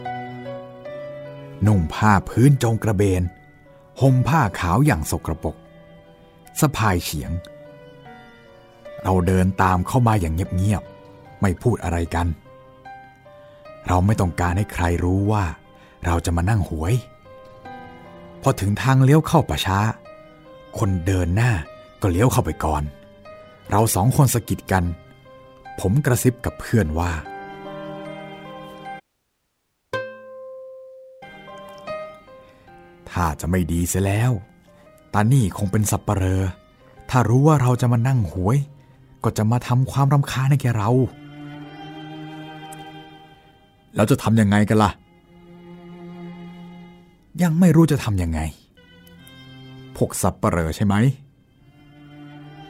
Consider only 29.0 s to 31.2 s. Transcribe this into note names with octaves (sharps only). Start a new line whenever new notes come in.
C5